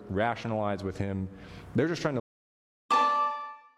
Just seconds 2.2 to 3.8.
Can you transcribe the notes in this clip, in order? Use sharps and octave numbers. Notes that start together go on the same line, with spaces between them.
D5 A5 D6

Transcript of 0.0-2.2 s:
rationalize with him. They're just trying to